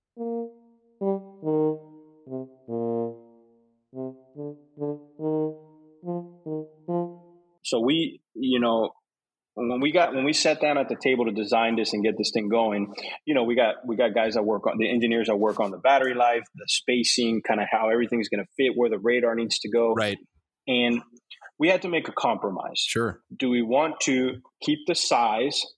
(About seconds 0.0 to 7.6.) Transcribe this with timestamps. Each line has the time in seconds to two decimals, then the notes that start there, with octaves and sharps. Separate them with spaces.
0.17 A#3
1.01 G3
1.44 D#3
2.28 C3
2.69 A#2
3.95 C3
4.36 D3
4.79 D3
5.21 D#3
6.05 F3
6.46 D#3
6.88 F3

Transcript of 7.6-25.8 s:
So we, you know, when we got when we sat down at the table to design this and get this thing going, you know, we got we got guys that work on the engineers that work on the battery life, the spacing, kind of how everything's going to fit, where the radar needs to go, right? and we had to make a compromise Sure. do we want to keep the size